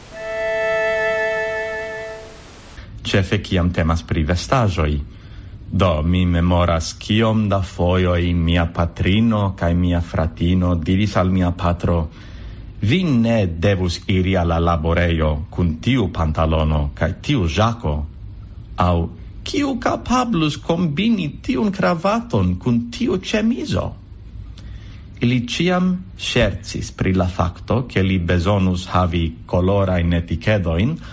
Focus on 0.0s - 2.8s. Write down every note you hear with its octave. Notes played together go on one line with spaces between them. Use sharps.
A4 E5